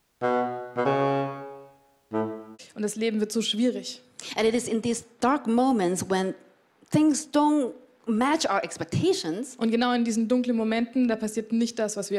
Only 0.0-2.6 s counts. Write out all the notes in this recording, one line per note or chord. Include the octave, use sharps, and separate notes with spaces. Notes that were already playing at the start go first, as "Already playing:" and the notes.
B2
B2
C#3
A2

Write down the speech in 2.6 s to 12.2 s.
Und das Leben wird so schwierig. And it is in these dark moments when things don't match our expectations, Und genau in diesen dunklen Momenten, da passiert nicht das, was wir